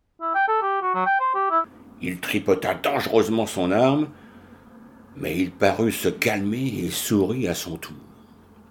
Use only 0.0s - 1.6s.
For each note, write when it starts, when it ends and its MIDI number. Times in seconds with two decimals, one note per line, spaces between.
0.21 0.32 64
0.35 0.47 79
0.48 0.60 69
0.62 0.81 67
0.82 0.94 66
0.94 1.05 54
1.06 1.17 79
1.20 1.30 72
1.34 1.49 67
1.50 1.59 64